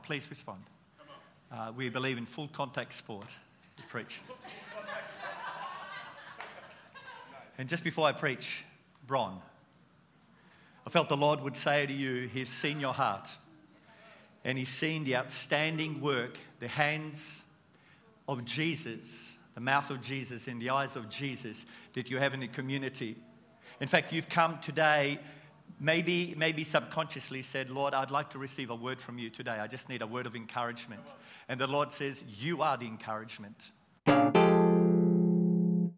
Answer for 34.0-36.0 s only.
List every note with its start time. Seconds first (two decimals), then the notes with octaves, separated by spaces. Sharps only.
34.07 A#2 C#3 D4 C#5 F5
34.35 F3 G#3 G4 A4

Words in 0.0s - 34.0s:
Please respond. Uh, we believe in full contact sport. We preach. and just before I preach, Bron, I felt the Lord would say to you, He's seen your heart. And He's seen the outstanding work, the hands of Jesus, the mouth of Jesus, and the eyes of Jesus that you have in the community. In fact, you've come today maybe, maybe subconsciously said, Lord, I'd like to receive a word from you today. I just need a word of encouragement. And the Lord says, You are the encouragement.